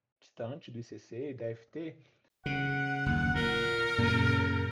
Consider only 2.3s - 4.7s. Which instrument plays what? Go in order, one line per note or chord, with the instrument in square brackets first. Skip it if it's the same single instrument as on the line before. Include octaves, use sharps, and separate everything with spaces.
[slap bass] C#3 [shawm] F#5
[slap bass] F#1 D#2
[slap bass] A#2 [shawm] A#4
[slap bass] F#2 C#3 [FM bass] A#2